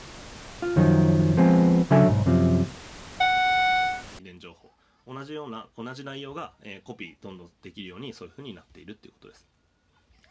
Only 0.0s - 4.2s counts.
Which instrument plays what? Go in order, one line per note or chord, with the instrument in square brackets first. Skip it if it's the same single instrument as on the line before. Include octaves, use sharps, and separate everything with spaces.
[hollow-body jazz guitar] F4
F#2 D#3 F3 F#3
F3 G#3 B3 C4
C#3 F#3 D4 A4 E5 G#5
B1 G#2
F#2 C3 F3
[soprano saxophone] F#5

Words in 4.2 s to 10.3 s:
遺伝情報。同じような同じ内容が、えー、コピーどんどんできるようにそういうふうになっているっていうことです。